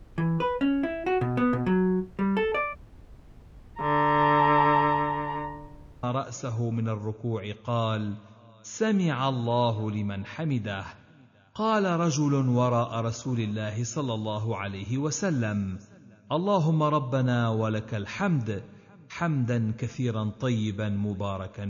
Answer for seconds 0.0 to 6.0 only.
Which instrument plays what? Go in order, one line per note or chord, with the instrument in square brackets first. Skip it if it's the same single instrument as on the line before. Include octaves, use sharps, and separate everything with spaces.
[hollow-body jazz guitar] E3
B4
C#4
E4
F#4
B2
B3
B2
F#3
G3
A4
D5
[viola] D3 A#5